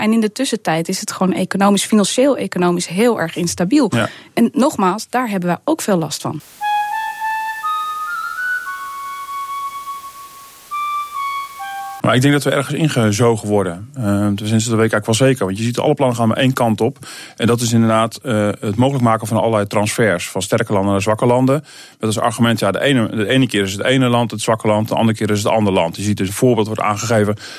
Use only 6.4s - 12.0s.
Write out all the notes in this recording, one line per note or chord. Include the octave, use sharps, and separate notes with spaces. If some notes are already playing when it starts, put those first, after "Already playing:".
G#5
A5
A5
D#6
F6
E6
F6
F#6
C#6
D6
C#6
G5